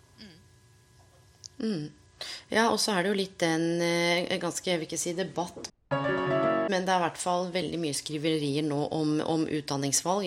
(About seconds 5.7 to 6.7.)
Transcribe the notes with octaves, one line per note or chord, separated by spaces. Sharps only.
C#3 C#5
F#3 D5
C#5
C#3 E4
A#3 E4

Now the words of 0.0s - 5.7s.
Mm. Mm. Ja, og så er det jo litt en eh, ganske, jeg vil ikke si debatt,